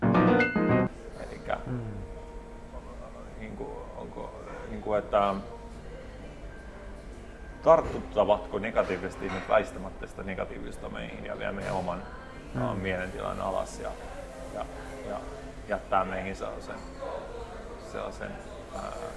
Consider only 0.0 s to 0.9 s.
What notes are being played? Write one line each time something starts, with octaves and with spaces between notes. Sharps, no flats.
B1 A#2 C#3
B1 A#2 F3 B3 D#4 D6
A#3 B3 D4 B4 C5
F#6 C7 E7
F3 G#3 A#3 D#4
D#1 B2 C4 D#5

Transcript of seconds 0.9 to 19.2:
Eli mm. niin kuin, onko, niin kuin, että tartuttavatko negatiivisesti nyt väistämättä sitä negatiivista meihin ja vie meidän oman mm. mielentilan alas ja, ja, ja jättää meihin sellaisen, sellaisen ää,